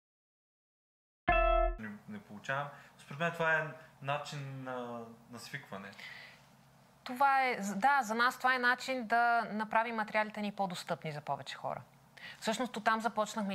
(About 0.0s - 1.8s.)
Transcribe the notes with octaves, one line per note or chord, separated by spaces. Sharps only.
E1 F4 E5